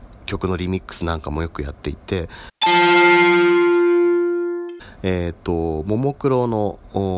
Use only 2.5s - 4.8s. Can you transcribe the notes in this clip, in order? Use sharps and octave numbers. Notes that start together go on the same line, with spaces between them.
F4 A5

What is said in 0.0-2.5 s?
曲のリミックスなんかもよくやっていて、